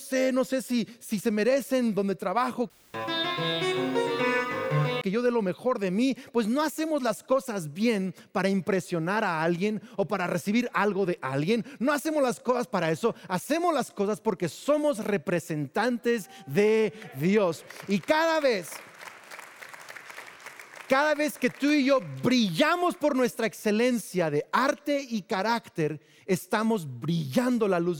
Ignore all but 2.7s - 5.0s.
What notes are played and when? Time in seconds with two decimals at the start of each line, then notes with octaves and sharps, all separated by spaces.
2.94 A2
3.08 E4
3.24 F4
3.38 E3
3.61 F#4
3.76 C3
3.95 A#4
4.07 D4
4.19 B3
4.51 G#2
4.71 D3
4.85 B3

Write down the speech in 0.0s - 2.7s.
sé, no sé si, si se merecen donde trabajo,